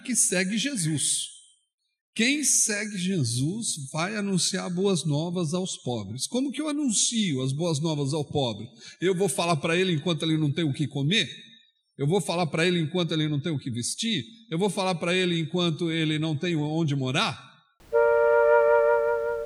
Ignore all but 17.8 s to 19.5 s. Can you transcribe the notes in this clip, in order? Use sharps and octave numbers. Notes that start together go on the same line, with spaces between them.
A#4 D5